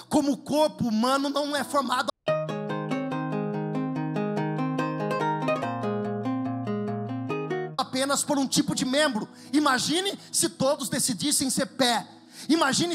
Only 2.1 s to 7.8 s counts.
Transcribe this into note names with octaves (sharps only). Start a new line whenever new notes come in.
D#3 D#5
G#3 C#5
D#3 C5
C4 C#5
D#3 C5
G#3
D#3
C4
D#3
G#3
D#3
C4
D#3 C5
G#3
C5
D#3 A#4
C4
D#5
C#5
A#2 C5
G#3
A#2
C4
A#2
G#3
A#2
C4
D#3 G#4
A#3 F#4